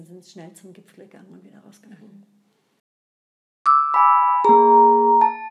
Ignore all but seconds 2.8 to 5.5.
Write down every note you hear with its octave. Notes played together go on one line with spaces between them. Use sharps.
D6 E6
G#5 B5
A#3 G#4 A#5
A5